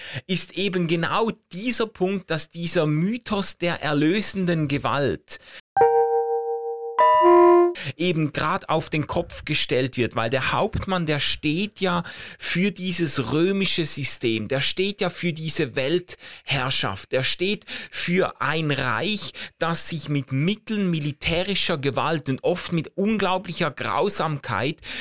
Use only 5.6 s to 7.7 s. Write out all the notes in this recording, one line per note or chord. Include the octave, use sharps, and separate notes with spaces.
A#4 G5
D#5 B5
F4